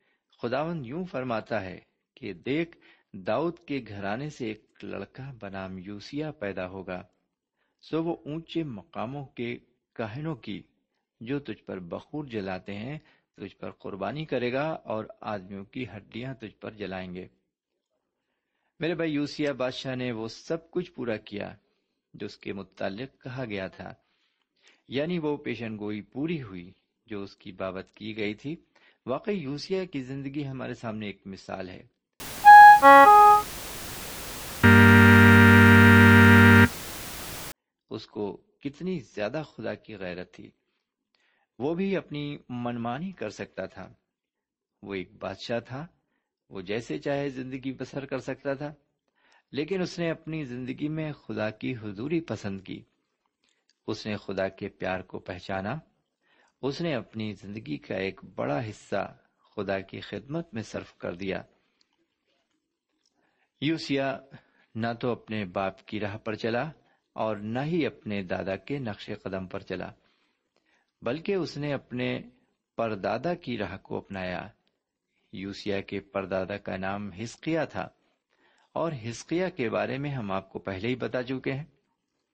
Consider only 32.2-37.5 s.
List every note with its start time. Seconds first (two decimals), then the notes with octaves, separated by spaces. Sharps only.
32.45 G#5
32.83 C#4
33.06 G#4
34.63 G2 A#3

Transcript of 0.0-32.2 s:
خداون یوں فرماتا ہے کہ دیکھ، داؤد کے گھرانے سے ایک لڑکا بنام یوسیا پیدا ہوگا۔ سو وہ اونچے مقاموں کے کہنوں کی جو تجھ پر بخور جلاتے ہیں، تجھ پر قربانی کرے گا اور آدمیوں کی ہڈیاں تجھ پر جلائیں گے۔ میرے بھائی یوسیا بادشاہ نے وہ سب کچھ پورا کیا جو اس کے متعلق کہا گیا تھا۔ یعنی وہ پیشن گوئی پوری ہوئی جو اس کی بابت کی گئی تھی۔ واقعی یوسیا کی زندگی ہمارے سامنے ایک مثال ہے۔